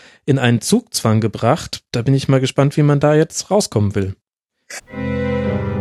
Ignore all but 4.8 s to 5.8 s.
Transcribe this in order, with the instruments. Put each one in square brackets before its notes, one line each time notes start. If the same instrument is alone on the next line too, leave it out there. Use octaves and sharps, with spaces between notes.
[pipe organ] F2 C3 G#3 [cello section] C4 B4
[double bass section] G#2 G3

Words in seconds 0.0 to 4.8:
in einen Zugzwang gebracht. Da bin ich mal gespannt, wie man da jetzt rauskommen will.